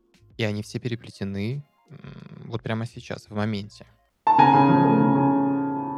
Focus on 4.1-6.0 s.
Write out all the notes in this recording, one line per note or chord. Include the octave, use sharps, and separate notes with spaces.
A5
C#3 G#5 A#5
C#3
F3
A3
C#3
C#3